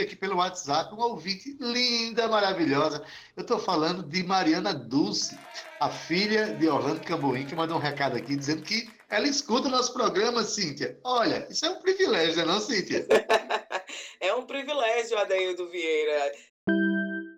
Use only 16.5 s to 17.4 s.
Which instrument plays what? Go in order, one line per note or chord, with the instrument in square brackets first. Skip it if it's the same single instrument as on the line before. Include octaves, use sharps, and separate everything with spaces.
[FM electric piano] G3 E4 G6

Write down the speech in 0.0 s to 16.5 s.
aqui pelo WhatsApp, uma ouvinte linda, maravilhosa. Eu estou falando de Mariana Dulce, a filha de Orlando Camboim, que mandou um recado aqui dizendo que ela escuta o nosso programa, Cíntia. Olha, isso é um privilégio, não, Cíntia? é um privilégio, Adeildo Vieira.